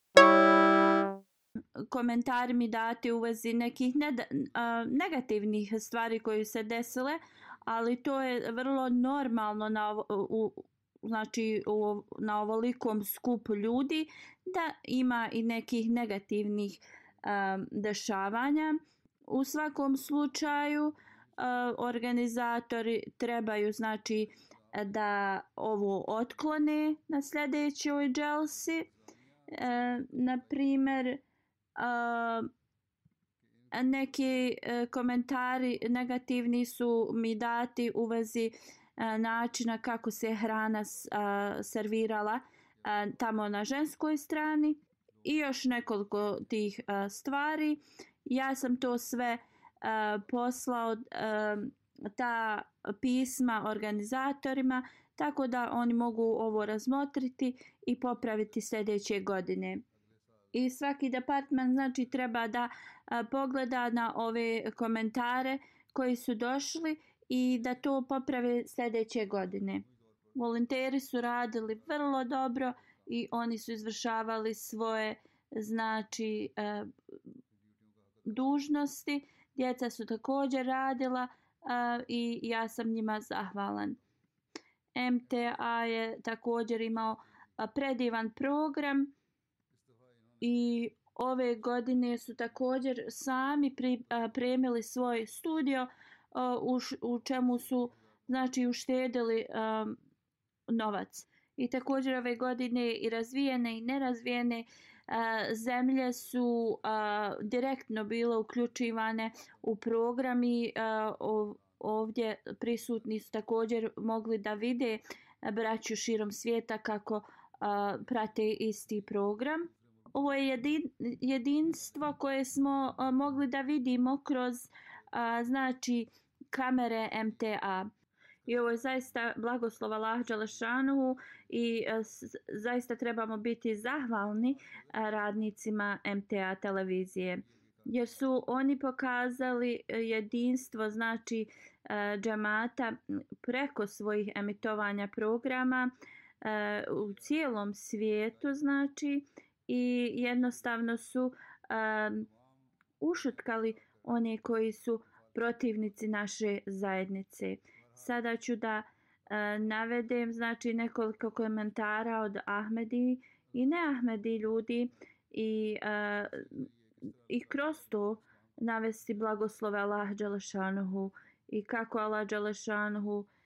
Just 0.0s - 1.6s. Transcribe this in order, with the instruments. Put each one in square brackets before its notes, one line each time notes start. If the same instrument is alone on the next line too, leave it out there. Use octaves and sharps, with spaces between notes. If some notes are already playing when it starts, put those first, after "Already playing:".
[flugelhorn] G3 [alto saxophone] E4 [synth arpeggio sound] C#5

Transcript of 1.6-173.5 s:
komentari mi dati u vezi nekih e, negativnih stvari koje se desile, ali to je vrlo normalno na, u, znači u, na ovolikom skupu ljudi da ima i nekih negativnih um, dešavanja. U svakom slučaju uh, organizatori trebaju znači da ovo otklone na sljedećoj dželsi. E, na primjer, e, neki e, komentari negativni su mi dati u vezi e, načina kako se hrana e, servirala e, tamo na ženskoj strani i još nekoliko tih stvari. Ja sam to sve poslao ta pisma organizatorima tako da oni mogu ovo razmotriti i popraviti sljedeće godine i svaki departman znači treba da a, pogleda na ove komentare koji su došli i da to poprave sljedeće godine. Volonteri su radili vrlo dobro i oni su izvršavali svoje znači dužnosti. Djeca su također radila a, i ja sam njima zahvalan. MTA je također imao predivan program i ove godine su također sami pripremili svoj studio u, u čemu su znači uštedili um, novac. I također ove godine i razvijene i nerazvijene zemlje su direktno bile uključivane u programi ovdje prisutni su također mogli da vide braću širom svijeta kako prate isti program ovo je jedin, jedinstvo koje smo mogli da vidimo kroz znači kamere MTA. I ovo je zaista blagoslova Allah Đalešanu i e, zaista trebamo biti zahvalni e, radnicima MTA televizije. Jer su oni pokazali e, jedinstvo znači džamata preko svojih emitovanja programa u cijelom svijetu znači i jednostavno su ušutkali one koji su protivnici naše zajednice. Sada ću da e, navedem znači nekoliko komentara od Ahmedi i ne Ahmedi ljudi i, e, i kroz to navesti blagoslove Allah Đelešanuhu i kako Allah Đelešanuhu